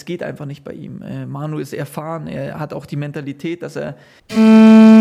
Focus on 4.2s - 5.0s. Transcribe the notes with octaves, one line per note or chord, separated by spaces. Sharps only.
A3